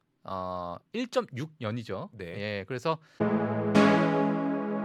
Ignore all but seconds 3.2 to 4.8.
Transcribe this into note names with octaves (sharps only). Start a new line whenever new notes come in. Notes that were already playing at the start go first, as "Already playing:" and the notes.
Already playing: A2 E3 G#3
E3 G#3 C#4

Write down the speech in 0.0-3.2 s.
어, 1.6년이죠. 네. 예. 그래서